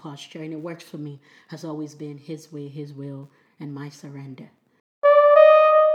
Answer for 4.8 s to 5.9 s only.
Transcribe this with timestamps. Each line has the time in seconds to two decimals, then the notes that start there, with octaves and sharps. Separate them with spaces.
5.04 D5
5.36 D#5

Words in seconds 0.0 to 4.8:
posture, and it works for me, has always been His way, His will, and my surrender.